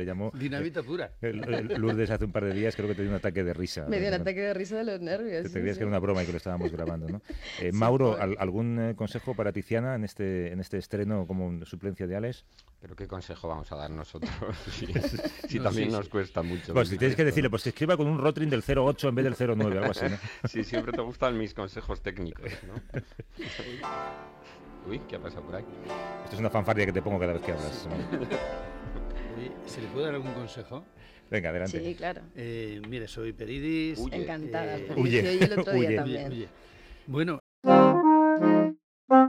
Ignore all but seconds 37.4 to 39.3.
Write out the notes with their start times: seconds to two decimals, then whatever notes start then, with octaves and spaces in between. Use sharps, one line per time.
37.67 D#3 G3 C4 F4
37.93 F4
38.03 D#4
38.39 F3 G#3 D#4
39.11 C4